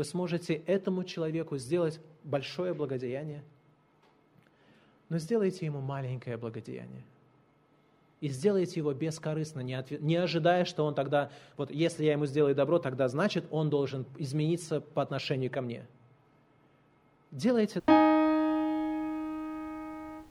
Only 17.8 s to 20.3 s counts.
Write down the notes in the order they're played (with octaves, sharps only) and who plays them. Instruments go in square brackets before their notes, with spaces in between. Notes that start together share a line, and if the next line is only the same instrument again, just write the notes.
[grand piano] D#4 G#5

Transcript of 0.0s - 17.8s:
вы сможете этому человеку сделать большое благодеяние, но сделайте ему маленькое благодеяние. И сделайте его бескорыстно, не, ответ, не ожидая, что он тогда, вот если я ему сделаю добро, тогда значит он должен измениться по отношению ко мне. Делайте